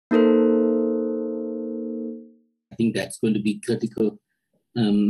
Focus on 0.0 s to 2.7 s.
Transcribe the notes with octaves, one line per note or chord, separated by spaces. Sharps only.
A#3 D#4 A4 A#4 C5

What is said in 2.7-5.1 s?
think that's going to be critical. Um,